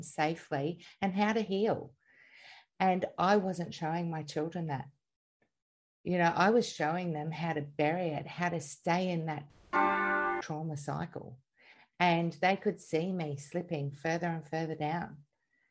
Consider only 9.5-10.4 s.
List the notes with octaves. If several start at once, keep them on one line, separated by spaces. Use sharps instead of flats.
G3 D4 F4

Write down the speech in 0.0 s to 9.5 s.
safely and how to heal And I wasn't showing my children that. You know, I was showing them how to bury it, how to stay in that